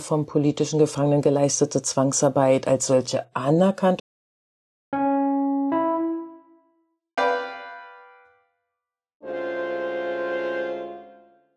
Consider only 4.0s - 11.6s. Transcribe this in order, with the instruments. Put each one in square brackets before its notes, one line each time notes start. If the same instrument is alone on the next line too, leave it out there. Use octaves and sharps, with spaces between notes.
[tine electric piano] C#4
E4
[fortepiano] B4 D5 F5 G5
[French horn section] D2 G#3 C#4 F4 C5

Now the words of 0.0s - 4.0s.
vom politischen Gefangenen geleistete Zwangsarbeit als solche anerkannt